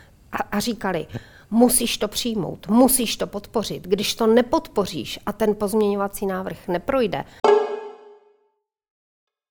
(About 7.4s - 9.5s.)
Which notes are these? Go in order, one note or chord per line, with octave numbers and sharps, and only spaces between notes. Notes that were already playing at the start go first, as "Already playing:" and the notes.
G#4 A4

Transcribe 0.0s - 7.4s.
a, a říkali, musíš to přijmout, musíš to podpořit. Když to nepodpoříš a ten pozměňovací návrh neprojde,